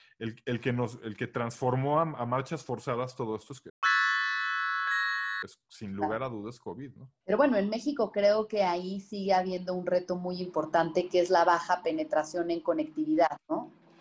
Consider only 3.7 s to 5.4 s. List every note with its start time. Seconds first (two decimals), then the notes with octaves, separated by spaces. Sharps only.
3.83 C#6 E6 F#6 G#6 A6 B6
4.87 G#6 A#6